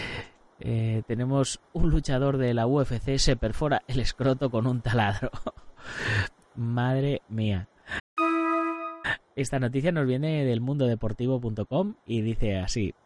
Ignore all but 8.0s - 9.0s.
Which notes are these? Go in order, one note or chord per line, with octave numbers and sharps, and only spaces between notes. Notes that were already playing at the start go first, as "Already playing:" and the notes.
E4 D#6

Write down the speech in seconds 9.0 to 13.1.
Esta noticia nos viene del mundodeportivo.com y dice así.